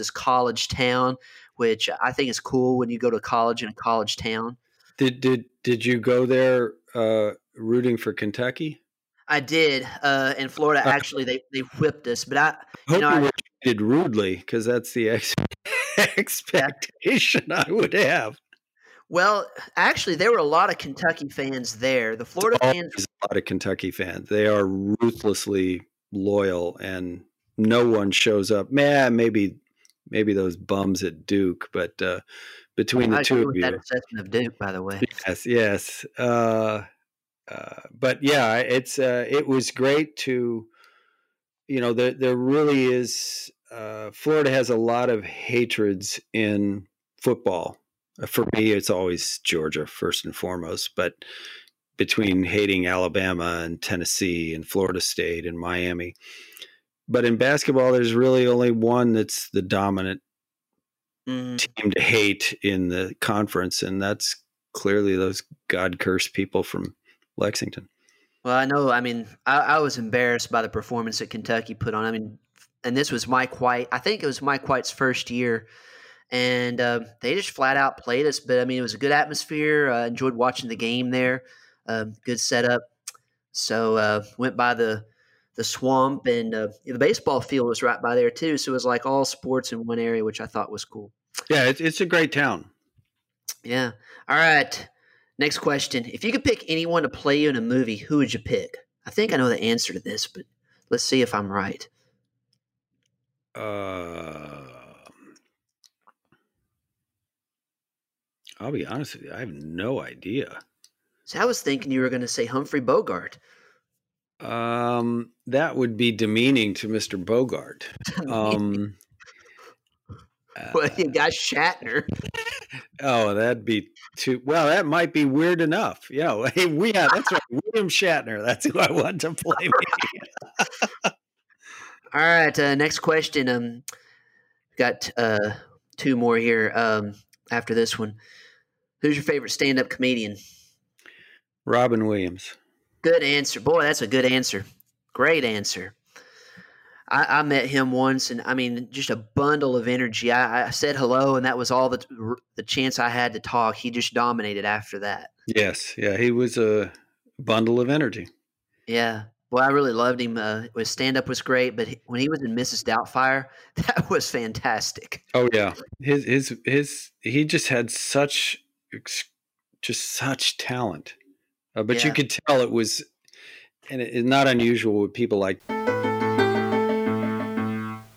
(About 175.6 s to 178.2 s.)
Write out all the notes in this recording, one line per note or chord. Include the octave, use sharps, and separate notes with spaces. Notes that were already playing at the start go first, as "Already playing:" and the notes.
A3 A4
A2 B4
A2 A4
A2 A4
A2 G4
A3 G4
A3 A4
A3
A2
A3
A3
A2